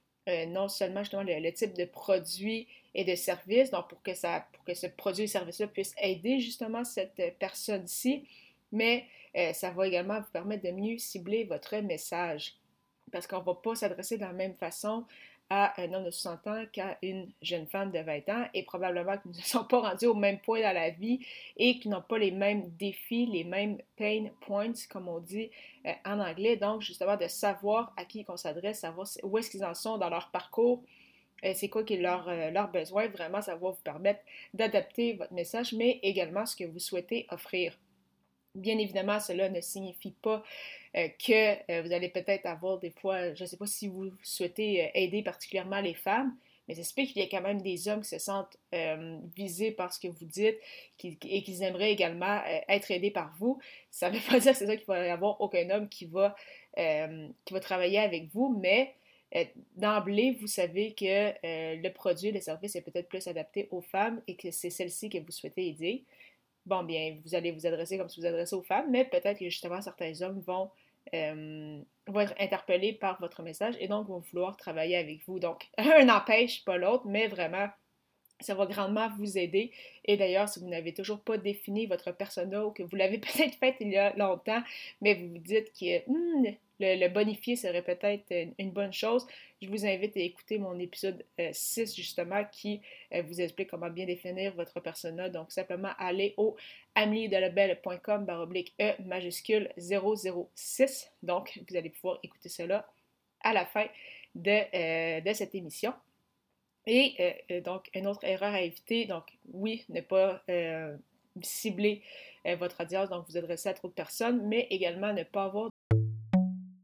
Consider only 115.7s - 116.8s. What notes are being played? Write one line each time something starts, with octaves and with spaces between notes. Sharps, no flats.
A2
F#3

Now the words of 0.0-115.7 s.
euh, non seulement justement le, type de produit et de service, donc pour que, ce produit et service-là puisse aider justement cette euh, personne-ci, mais euh, ça va également vous permettre de mieux cibler votre message. Parce qu'on ne va pas s'adresser de la même façon à un homme de 60 ans qu'à une jeune femme de 20 ans et probablement qu'ils ne sont pas rendus au même point dans la vie et qu'ils n'ont pas les mêmes défis, les mêmes pain points, comme on dit euh, en anglais. Donc, justement, de savoir à qui on s'adresse, savoir où est-ce qu'ils en sont dans leur parcours, euh, c'est quoi qui est leur, euh, leur besoin, vraiment, ça va vous permettre d'adapter votre message, mais également ce que vous souhaitez offrir. Bien évidemment, cela ne signifie pas euh, que euh, vous allez peut-être avoir des fois, je ne sais pas si vous souhaitez euh, aider particulièrement les femmes, mais ça se qu'il y a quand même des hommes qui se sentent visés par ce que vous dites et qu'ils aimeraient également être aidés par vous. Ça ne veut pas dire que c'est ça qu'il va y avoir aucun homme qui va, qui va travailler avec vous, mais d'emblée, vous savez que le produit, le service est peut-être plus adapté aux femmes et que c'est celle-ci que vous souhaitez aider bon, bien, vous allez vous adresser comme si vous adressez aux femmes, mais peut-être que justement certains hommes vont, euh, être interpellés par votre message et donc vont vouloir travailler avec vous. Donc, un n'empêche pas l'autre, mais vraiment, ça va grandement vous aider. Et d'ailleurs, si vous n'avez toujours pas défini votre persona ou que vous l'avez peut-être fait il y a longtemps, mais vous vous dites que hmm, le, bonifier serait peut-être une, bonne chose, je vous invite à écouter mon épisode 6 euh, justement qui euh, vous explique comment bien définir votre persona. Donc simplement aller au ameliedelabel.com baroblique E majuscule 006. Donc vous allez pouvoir écouter cela à la fin de, euh, de cette émission. Et donc, une autre erreur à éviter, donc oui, ne pas cibler euh, votre audience, donc vous adresser à trop de personnes, mais également ne pas avoir